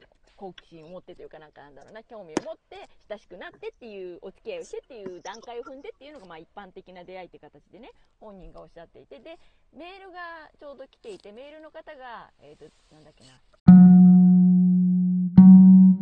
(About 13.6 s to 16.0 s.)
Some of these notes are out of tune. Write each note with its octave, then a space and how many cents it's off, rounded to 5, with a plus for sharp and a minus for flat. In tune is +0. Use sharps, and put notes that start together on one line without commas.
F#3 -35
F#3 +20